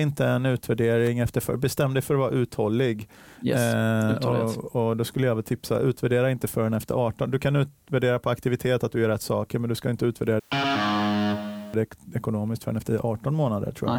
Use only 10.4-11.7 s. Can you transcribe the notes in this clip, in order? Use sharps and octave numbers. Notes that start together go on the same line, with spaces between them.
C#3
C#3
G#2